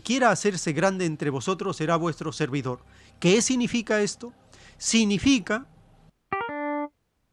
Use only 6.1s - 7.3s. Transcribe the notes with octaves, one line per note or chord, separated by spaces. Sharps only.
G4
A#4
D4